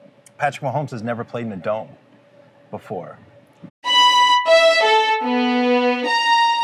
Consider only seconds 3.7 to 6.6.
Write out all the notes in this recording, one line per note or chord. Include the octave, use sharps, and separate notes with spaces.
B5
E5
A4
B3
A#5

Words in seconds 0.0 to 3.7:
Patrick Mahomes has never played in a dome before.